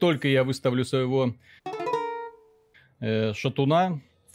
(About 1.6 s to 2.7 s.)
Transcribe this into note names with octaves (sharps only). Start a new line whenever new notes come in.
F#4
A4
F4
B4
A#4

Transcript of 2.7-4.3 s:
э, шатуна,